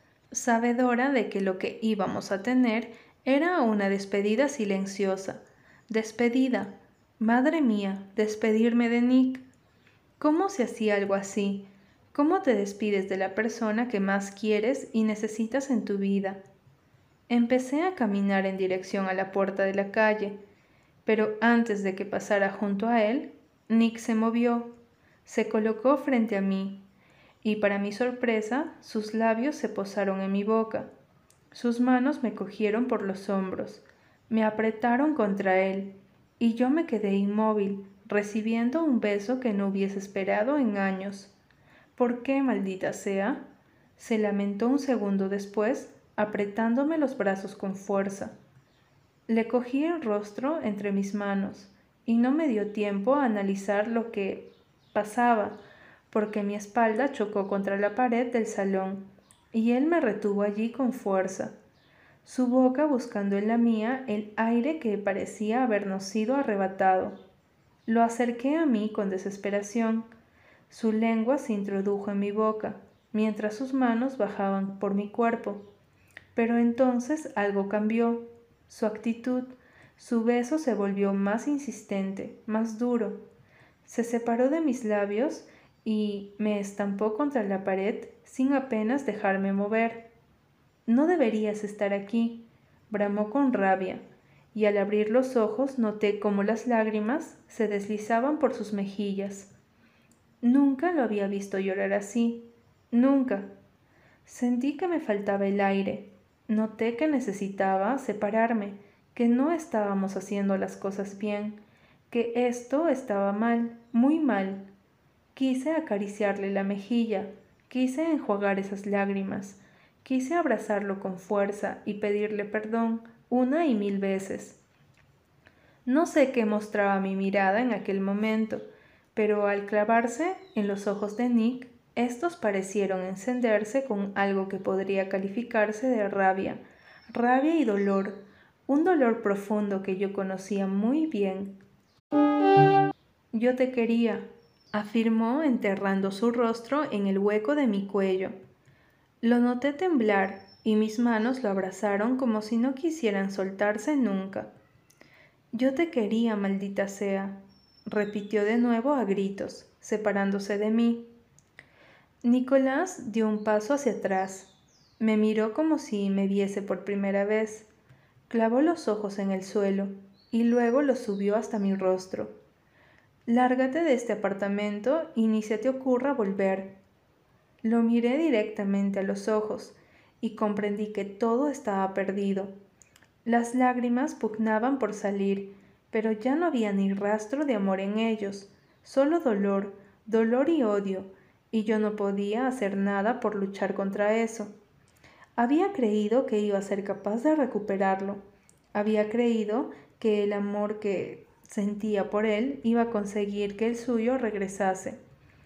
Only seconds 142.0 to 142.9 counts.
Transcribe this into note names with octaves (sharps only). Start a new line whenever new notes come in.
D4 G#4
G4
D3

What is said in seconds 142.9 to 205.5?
Yo te quería, afirmó enterrando su rostro en el hueco de mi cuello. Lo noté temblar y mis manos lo abrazaron como si no quisieran soltarse nunca. Yo te quería, maldita sea, repitió de nuevo a gritos, separándose de mí. Nicolás dio un paso hacia atrás. Me miró como si me viese por primera vez. Clavó los ojos en el suelo y luego los subió hasta mi rostro. Lárgate de este apartamento y ni se te ocurra volver. Lo miré directamente a los ojos y comprendí que todo estaba perdido. Las lágrimas pugnaban por salir, pero ya no había ni rastro de amor en ellos, solo dolor, dolor y odio, y yo no podía hacer nada por luchar contra eso. Había creído que iba a ser capaz de recuperarlo. Había creído que el amor que sentía por él iba a conseguir que el suyo regresase.